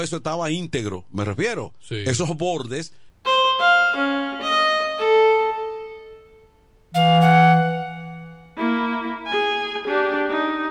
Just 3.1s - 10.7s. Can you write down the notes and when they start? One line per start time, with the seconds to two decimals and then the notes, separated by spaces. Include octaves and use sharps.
3.25 C5
3.59 F5
3.96 C#4
4.41 D#5
4.98 A4
6.94 E3 F5
7.21 F#5
8.57 A#3 E4
9.27 G#4 G#5
9.88 D4 G4
10.30 D#4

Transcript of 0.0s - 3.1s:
eso estaba íntegro, me refiero. Sí. Esos bordes